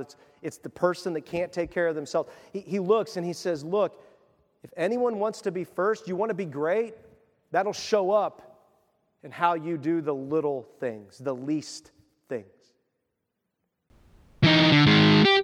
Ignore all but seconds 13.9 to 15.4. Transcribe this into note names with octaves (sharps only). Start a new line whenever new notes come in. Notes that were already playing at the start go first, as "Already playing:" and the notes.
E3 D#4
D3
D#3 G#3
G4